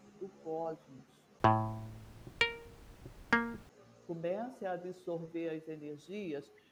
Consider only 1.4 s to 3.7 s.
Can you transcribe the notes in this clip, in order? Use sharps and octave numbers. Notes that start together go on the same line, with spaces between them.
A2
A#4
A#3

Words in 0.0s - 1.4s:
do cosmos.